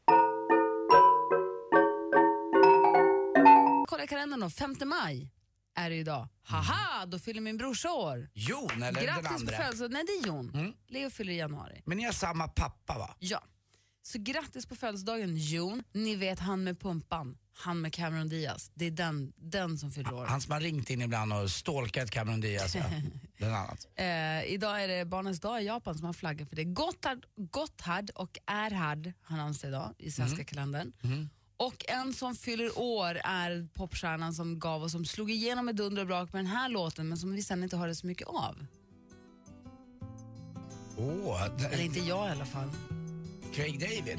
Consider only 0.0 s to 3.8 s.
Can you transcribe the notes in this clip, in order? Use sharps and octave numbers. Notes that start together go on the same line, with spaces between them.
E4 A4 C5 A#5
E4 A4 C5
F#4 A#4 C#5 B5
F#4 A#4 C#5
E4 G#4 C#5
E4 G#4 C#5
E4 G4 C5
A#5
A#5
G#5
E4 G4 C5 G5
C#4 F#4 B4 E5
A5
G#5
A#5